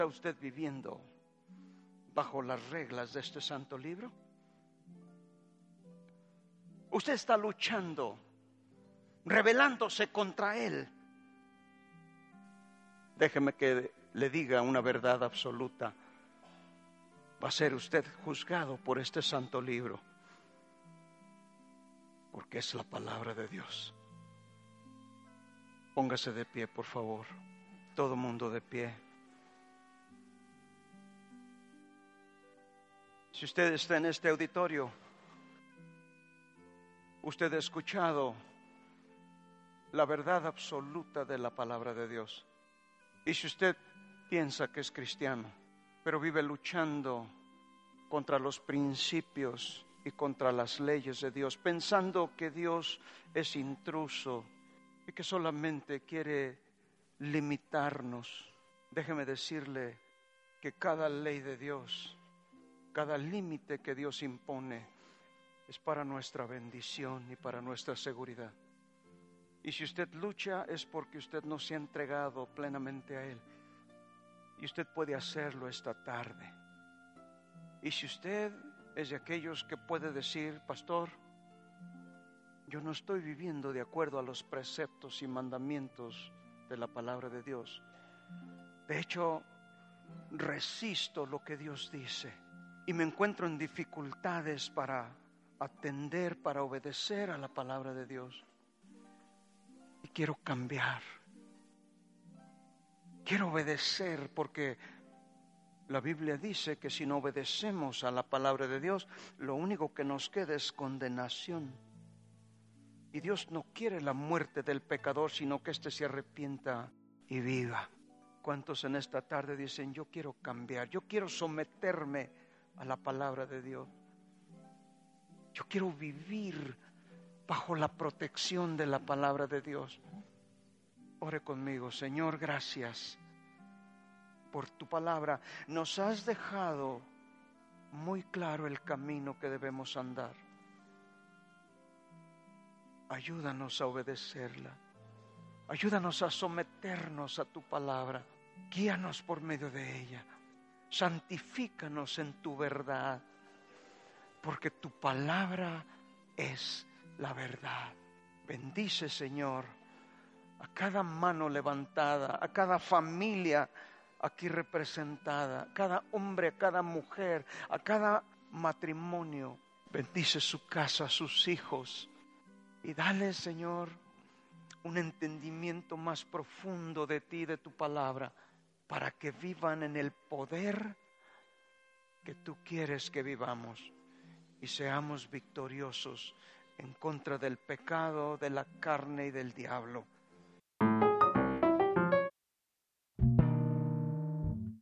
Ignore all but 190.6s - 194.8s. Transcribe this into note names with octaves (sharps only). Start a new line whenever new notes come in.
A2
G#4
D#6
C2
E4
G4
F3
C#5
B2 A#3
D#3 D4
F#2 A2